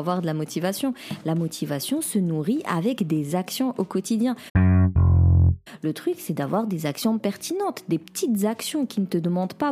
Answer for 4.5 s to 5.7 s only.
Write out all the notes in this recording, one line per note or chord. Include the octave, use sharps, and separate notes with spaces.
F#2
F1